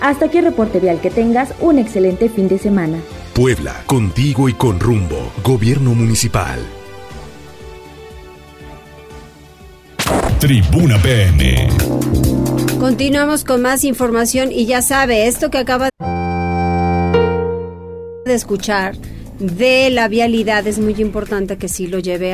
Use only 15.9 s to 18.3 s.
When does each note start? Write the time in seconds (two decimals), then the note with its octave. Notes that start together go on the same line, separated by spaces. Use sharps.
16.00 F2 G5
17.14 A#4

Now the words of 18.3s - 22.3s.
de escuchar de la vialidad es muy importante que sí lo lleve